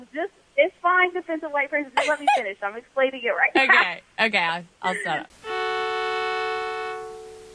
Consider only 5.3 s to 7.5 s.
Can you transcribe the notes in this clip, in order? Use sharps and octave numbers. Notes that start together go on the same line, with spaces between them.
F#4 A4